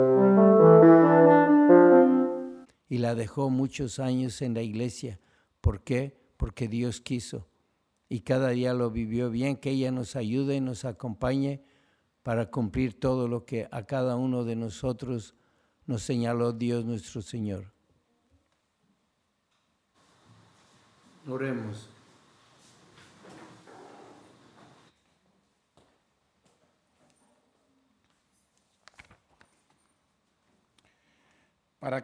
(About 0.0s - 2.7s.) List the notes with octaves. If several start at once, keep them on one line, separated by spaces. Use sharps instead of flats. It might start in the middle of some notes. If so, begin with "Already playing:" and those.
Already playing: C3
G3
A3
E3
E3
D4
D4
D4
F3
C4